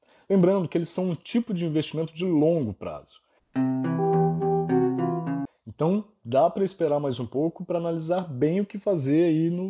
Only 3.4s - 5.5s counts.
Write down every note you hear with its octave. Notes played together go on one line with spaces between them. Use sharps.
C3
E3
G4
E2
E2 G4
C3 F#4
E3 F4
C#3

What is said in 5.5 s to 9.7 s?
Então, dá para esperar mais um pouco para analisar bem o que fazer aí no